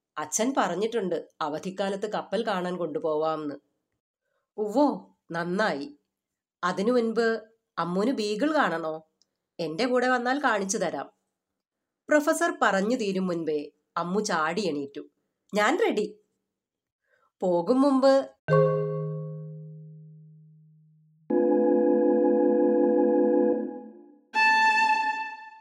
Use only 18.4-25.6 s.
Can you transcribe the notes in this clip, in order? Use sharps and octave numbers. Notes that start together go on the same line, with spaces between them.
D#3 G#4 C5 C#6
A3 C4 D4 F4 B4 G#5
A5